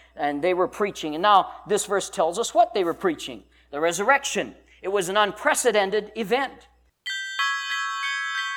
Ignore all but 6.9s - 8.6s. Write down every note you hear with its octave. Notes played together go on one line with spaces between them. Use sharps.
G6 B6 G7
C#6 E6 G#6 B6 G7
G#6 B6 G7
G6 C#7 G7
G6 B6 G7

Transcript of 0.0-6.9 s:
And they were preaching. And now this verse tells us what they were preaching the resurrection. It was an unprecedented event.